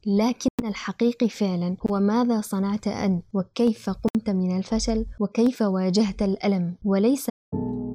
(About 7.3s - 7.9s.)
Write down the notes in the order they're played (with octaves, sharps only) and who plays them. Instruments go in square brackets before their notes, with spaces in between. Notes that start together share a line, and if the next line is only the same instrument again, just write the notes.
[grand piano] B1 B2 G#3 A4